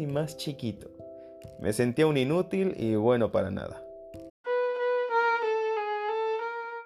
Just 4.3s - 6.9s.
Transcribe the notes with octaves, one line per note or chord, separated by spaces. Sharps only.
B4
B4
A#4
A4
G#4
A4
A#4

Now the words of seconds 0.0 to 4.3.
y más chiquito. Me sentía un inútil y bueno para nada.